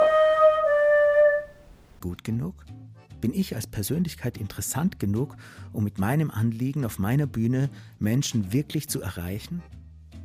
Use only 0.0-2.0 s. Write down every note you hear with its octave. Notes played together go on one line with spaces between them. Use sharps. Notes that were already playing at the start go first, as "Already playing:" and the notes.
Already playing: D#5
D5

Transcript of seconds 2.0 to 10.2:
gut genug? Bin ich als Persönlichkeit interessant genug, um mit meinem Anliegen auf meiner Bühne Menschen wirklich zu erreichen?